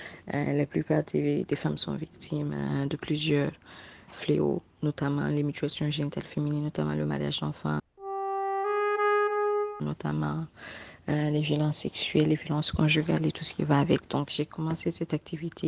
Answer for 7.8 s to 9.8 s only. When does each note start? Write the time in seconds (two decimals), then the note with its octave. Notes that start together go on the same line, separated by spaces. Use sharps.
8.00 G4
8.64 G#4
8.97 G#4
9.30 G#4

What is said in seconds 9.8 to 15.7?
notamment euh, les violences sexuelles, les violences conjugales et tout ce qui va avec. Donc j'ai commencé cette activité